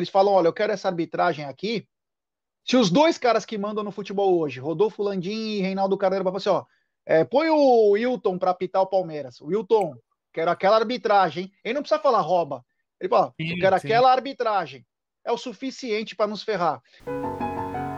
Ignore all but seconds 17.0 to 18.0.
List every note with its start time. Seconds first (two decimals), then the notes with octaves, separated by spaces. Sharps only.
17.07 C#3 B4
17.23 F#2 A5
17.40 F#2 G#5
17.57 F#2 A5
17.74 C#3 F#5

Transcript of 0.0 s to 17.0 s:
Eles falam: olha, eu quero essa arbitragem aqui. Se os dois caras que mandam no futebol hoje, Rodolfo Landim e Reinaldo Carneiro, falar assim: ó, é, põe o Wilton para apitar o Palmeiras. Wilton, Quero aquela arbitragem. Ele não precisa falar rouba. Ele fala, sim, eu quero sim. aquela arbitragem. É o suficiente para nos ferrar.